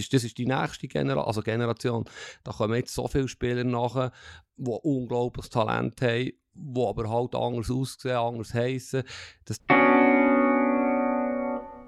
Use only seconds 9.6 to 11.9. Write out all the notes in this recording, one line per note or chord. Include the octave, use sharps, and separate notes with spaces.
B3 C#4 D4 F#4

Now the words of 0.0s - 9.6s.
ist, das ist die nächste Genera also Generation. Da kommen jetzt so viele Spieler nachher, die unglaubliches Talent haben, die aber halt anders aussehen, anders heissen. Das